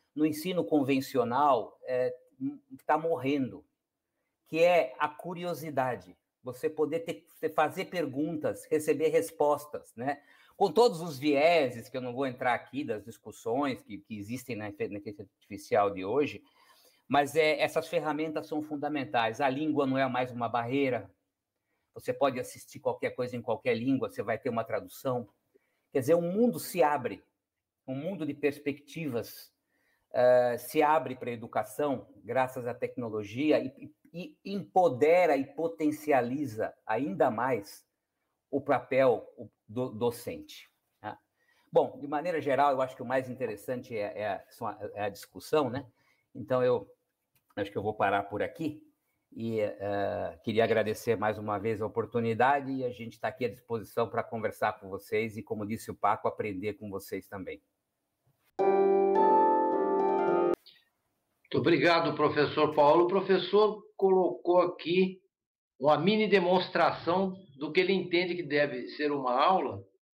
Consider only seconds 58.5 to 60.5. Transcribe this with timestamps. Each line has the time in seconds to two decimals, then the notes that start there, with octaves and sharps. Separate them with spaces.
58.59 G3 D4 F4 G5
59.15 A3 C4 D#4 A5
59.72 G3 D4 F4
59.99 G5
60.08 D#5
60.18 F5
60.27 F3 A3 D#4 D#5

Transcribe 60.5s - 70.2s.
Muito obrigado, professor Paulo. O professor colocou aqui uma mini demonstração do que ele entende que deve ser uma aula,